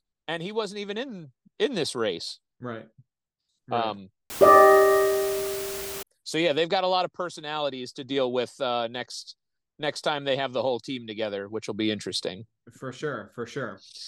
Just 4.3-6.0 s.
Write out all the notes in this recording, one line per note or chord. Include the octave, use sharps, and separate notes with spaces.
G4 D5 D#5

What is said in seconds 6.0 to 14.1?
So yeah, they've got a lot of personalities to deal with uh, next next time they have the whole team together, which will be interesting. For sure, for sure.